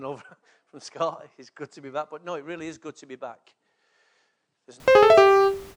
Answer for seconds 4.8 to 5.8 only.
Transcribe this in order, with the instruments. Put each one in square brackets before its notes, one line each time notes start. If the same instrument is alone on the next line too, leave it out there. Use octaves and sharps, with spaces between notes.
[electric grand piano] C5
G#4
A4
E5
G4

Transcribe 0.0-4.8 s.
over from Scott. It's good to be back. But no, it really is good to be back. There's